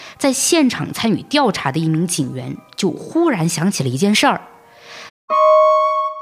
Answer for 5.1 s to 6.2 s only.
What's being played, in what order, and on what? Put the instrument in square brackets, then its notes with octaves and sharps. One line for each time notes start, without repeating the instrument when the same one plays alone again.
[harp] D#5 C6 [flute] C#6